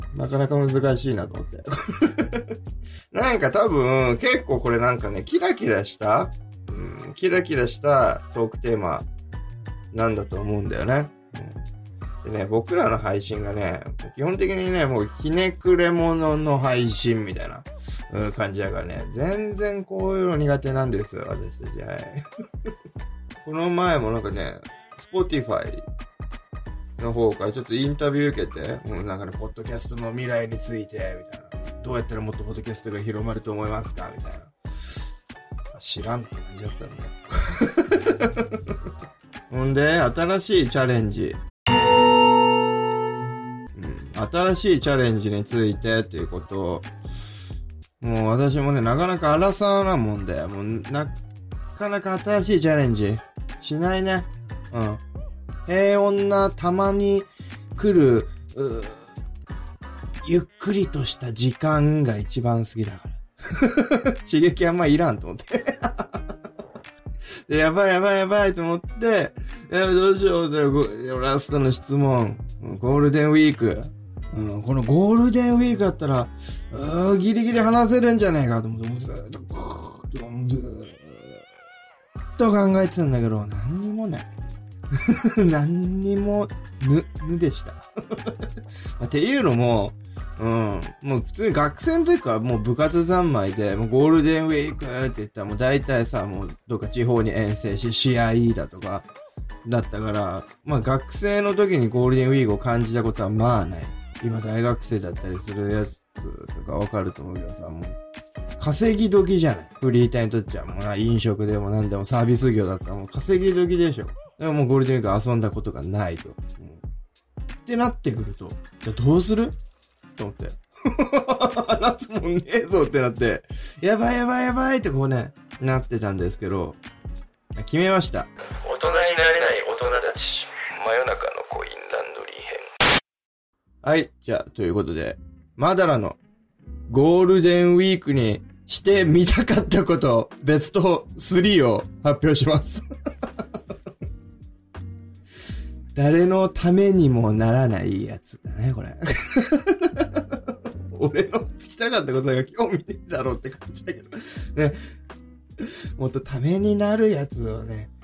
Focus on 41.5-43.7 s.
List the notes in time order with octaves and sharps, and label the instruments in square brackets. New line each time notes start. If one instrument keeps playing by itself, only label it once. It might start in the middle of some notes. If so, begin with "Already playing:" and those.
[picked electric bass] B2 [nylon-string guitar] B3 [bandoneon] A4 [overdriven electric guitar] A#5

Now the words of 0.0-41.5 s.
なかなか難しいなと思って。なんか多分、結構これなんかね、キラキラした、うん、キラキラしたトークテーマなんだと思うんだよね。うん、でね、僕らの配信がね、基本的にね、もうひねくれ者の配信みたいな、うん、感じだからね、全然こういうの苦手なんです、私たち。はい。この前もなんかね、Spotify の方からちょっとインタビュー受けて、もうなんかね、ポッドキャストの未来について、みたいな。どうやったらもっとポッドキャストが広まると思いますかみたいな。知らんって感じだったんだよ。ほんで、新しいチャレンジ。